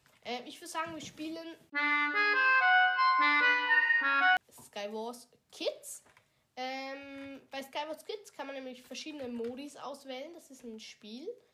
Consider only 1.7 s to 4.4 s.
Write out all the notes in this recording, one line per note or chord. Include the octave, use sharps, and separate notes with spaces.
D4
G#4
C5
F#5
C6
D4
B4
A#5
C#4
F#5